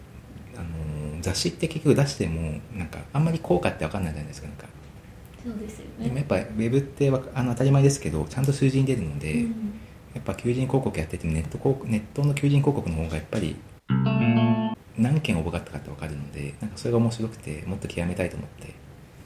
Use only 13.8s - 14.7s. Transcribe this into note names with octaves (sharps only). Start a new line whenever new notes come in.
C2
A3
A#2
A3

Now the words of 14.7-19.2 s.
何件応募があったかって分かるのでなんかそれが面白くてもっと極めたいと思って。